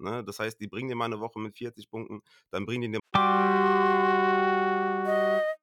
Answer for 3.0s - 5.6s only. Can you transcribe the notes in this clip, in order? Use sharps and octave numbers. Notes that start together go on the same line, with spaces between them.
G3 F#4 G4 C6 D6
D#5